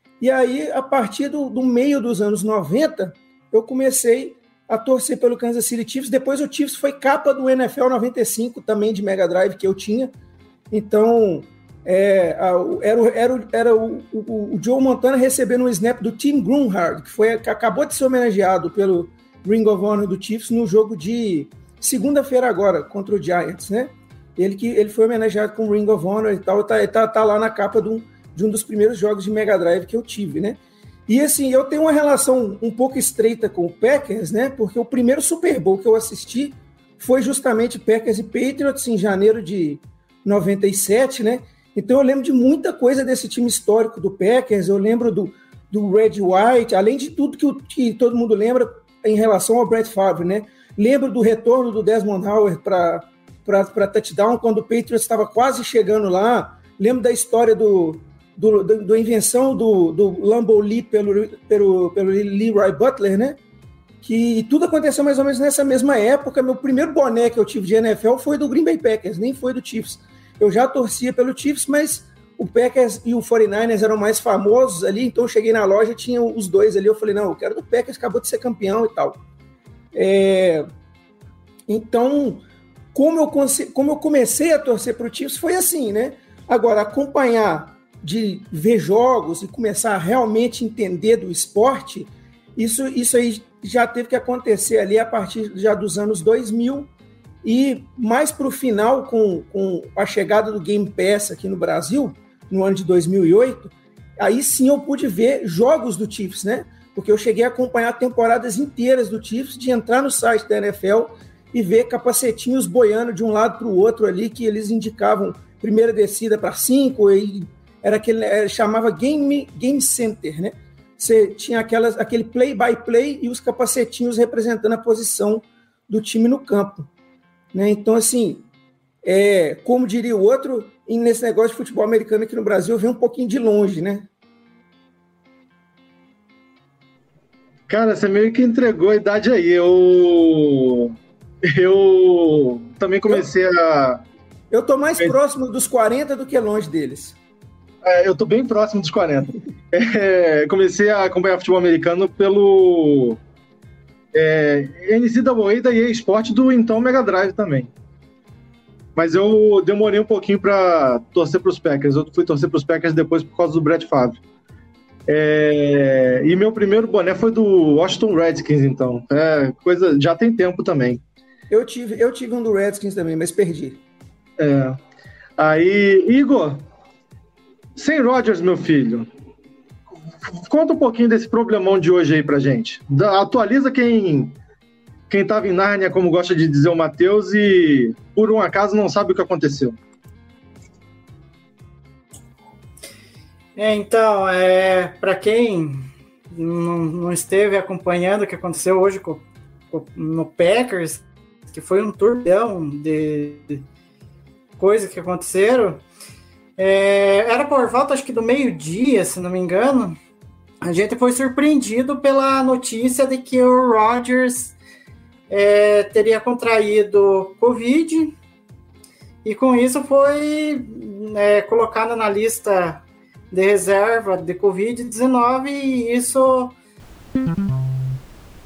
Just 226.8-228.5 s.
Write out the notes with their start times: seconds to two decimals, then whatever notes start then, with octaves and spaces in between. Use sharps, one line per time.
227.15 C4
227.26 E3
227.37 G3
227.49 C3